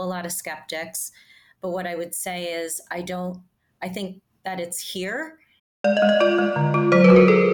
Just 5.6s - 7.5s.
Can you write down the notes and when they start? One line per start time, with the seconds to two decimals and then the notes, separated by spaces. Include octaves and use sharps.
5.84 G#3 D5
5.97 D#5
6.02 G#3
6.09 D#5
6.20 F4 D5
6.38 G#3
6.56 D3
6.74 F4
6.92 F#3 C5
7.04 B4
7.10 F#4
7.16 A#4
7.28 G#4 A4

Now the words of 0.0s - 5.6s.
a lot of skeptics. But what I would say is I don't I think that it's here